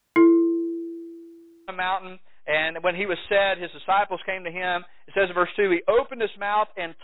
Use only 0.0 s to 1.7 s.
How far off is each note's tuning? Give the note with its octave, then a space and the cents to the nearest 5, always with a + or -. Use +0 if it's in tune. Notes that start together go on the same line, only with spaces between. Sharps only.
E4 +25 A4 +0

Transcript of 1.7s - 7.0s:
a mountain. And when he was said, his disciples came to him. It says in verse 2, he opened his mouth and